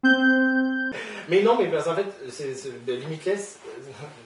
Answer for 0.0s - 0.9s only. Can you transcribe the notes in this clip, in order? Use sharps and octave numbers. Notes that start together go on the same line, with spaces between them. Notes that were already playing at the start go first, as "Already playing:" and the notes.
C4 G6